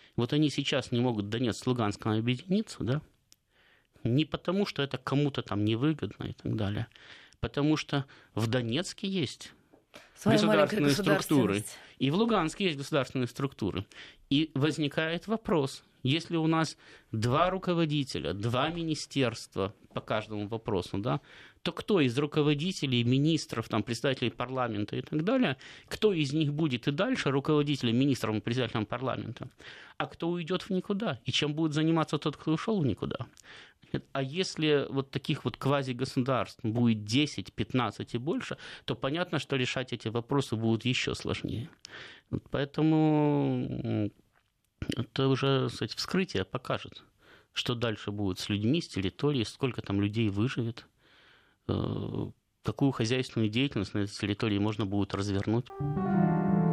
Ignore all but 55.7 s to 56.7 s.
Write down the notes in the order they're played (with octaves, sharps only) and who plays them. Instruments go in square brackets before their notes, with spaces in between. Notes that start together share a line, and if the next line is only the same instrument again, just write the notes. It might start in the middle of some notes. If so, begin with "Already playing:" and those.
Already playing: [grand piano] G4
[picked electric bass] D3
[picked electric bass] G3 [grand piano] F#4
[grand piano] F4
[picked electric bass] E3 [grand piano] D#4
[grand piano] D4
[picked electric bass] G3
[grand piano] A3
[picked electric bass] E3
[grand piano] G#3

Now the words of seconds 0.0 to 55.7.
Вот они сейчас не могут Донецк с Луганском объединиться, да, не потому, что это кому-то там невыгодно и так далее, потому что в Донецке есть Своя государственные структуры, и в Луганске есть государственные структуры. И возникает вопрос, если у нас два руководителя, два министерства по каждому вопросу, да, то кто из руководителей, министров, там, представителей парламента и так далее, кто из них будет и дальше руководителем, министром и председателем парламента, а кто уйдет в никуда, и чем будет заниматься тот, кто ушел в никуда. А если вот таких вот квазигосударств будет 10, 15 и больше, то понятно, что решать эти вопросы будут еще сложнее. Поэтому это уже, кстати, вскрытие покажет, что дальше будет с людьми, с территорией, сколько там людей выживет, э, какую хозяйственную деятельность на этой территории можно будет развернуть.